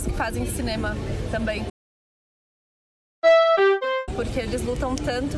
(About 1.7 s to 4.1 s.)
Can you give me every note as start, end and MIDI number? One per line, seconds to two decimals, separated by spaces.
3.24 3.57 76
3.58 3.73 67
3.82 3.99 72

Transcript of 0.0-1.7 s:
que fazem cinema também,